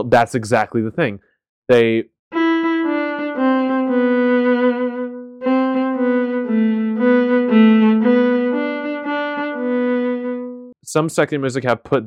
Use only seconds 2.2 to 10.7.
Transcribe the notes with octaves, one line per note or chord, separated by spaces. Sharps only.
E4
D4
C4
B3
C4
B3
A3
B3
A3
B3
D4
D4
B3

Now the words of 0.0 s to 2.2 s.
that's exactly the thing. They